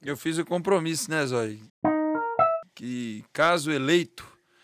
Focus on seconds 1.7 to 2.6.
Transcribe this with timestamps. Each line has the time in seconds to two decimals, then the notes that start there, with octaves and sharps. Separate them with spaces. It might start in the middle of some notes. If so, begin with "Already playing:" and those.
1.84 D#4
2.15 A#4
2.39 E5